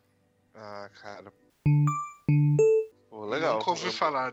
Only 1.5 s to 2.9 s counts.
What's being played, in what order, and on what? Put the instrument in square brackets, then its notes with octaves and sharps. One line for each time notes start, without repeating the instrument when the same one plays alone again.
[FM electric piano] D3
D6
D3
A4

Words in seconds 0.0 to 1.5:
Ah, cara.